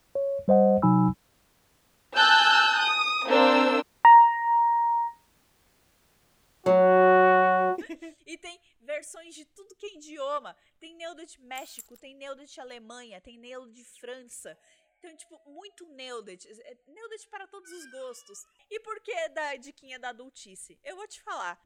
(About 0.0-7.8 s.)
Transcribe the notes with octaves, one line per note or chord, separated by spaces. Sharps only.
C#5
G3 C5 D#5 F#5
C3 F#3 D#4 G#5 B5 E6
G#5 A5 E6 F#6 G6
D#6
A#3 C4 D4 C5 E6
A#5
F#3 F#4